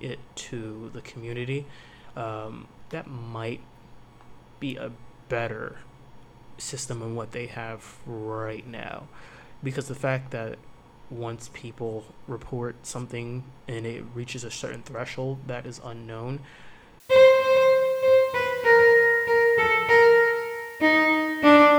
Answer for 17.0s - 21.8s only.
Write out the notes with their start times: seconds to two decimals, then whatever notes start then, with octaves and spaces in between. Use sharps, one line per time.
17.10 C5
17.41 C5
18.03 C5
18.34 B4
18.64 A#4
19.27 A#4
19.58 A4
19.89 A#4
20.81 D#4
21.43 D4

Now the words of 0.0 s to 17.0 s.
it to the community. Um, that might be a better system than what they have right now, because the fact that once people report something and it reaches a certain threshold that is unknown,